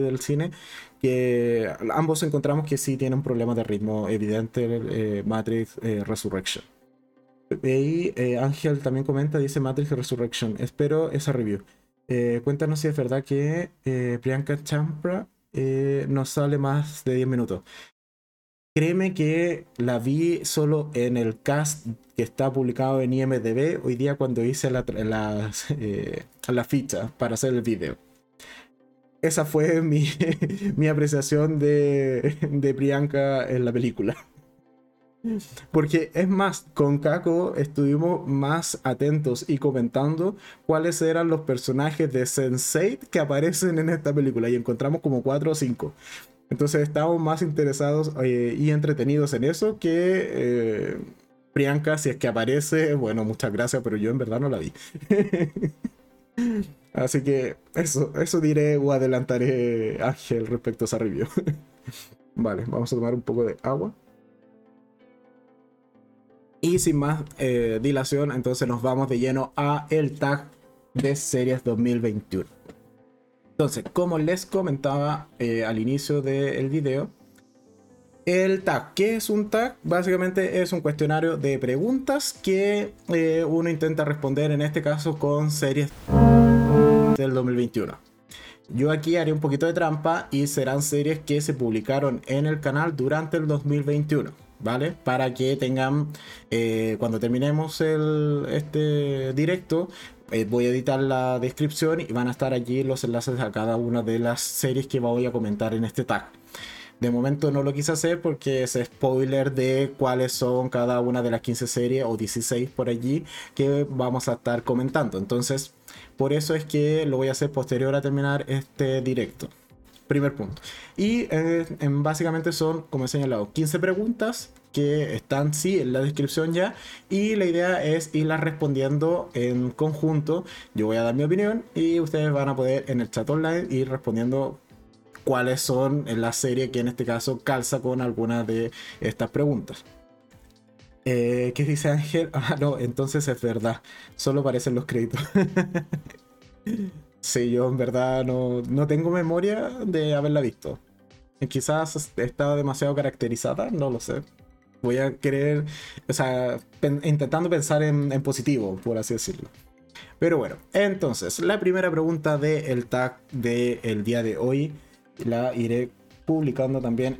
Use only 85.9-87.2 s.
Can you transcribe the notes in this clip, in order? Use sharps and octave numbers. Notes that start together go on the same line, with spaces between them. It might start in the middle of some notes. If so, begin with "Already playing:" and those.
C#2 A#3
D3 A3